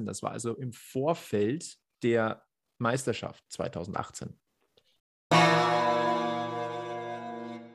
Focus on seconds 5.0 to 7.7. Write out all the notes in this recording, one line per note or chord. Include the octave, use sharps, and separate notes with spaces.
A#2 E3